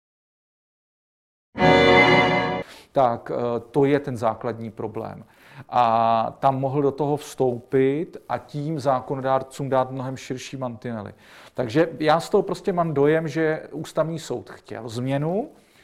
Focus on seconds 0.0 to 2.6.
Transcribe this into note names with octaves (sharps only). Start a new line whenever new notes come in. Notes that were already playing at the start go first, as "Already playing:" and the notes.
D#2 B2 F#3 C#4 B4 D5